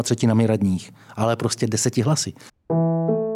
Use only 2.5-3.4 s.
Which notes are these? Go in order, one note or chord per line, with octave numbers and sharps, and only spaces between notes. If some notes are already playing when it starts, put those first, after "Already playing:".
E3
A3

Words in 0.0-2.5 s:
třetinami radních, ale prostě deseti hlasy.